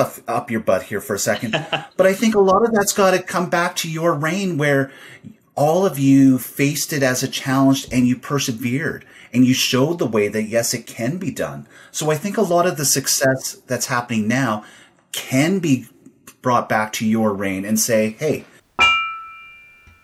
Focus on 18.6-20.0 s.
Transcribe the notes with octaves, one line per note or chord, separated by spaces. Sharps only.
E6 D7 F7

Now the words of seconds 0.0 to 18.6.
up up your butt here for a second, but I think a lot of that's got to come back to your reign where all of you faced it as a challenge and you persevered and you showed the way that yes, it can be done. So I think a lot of the success that's happening now can be brought back to your reign and say, hey,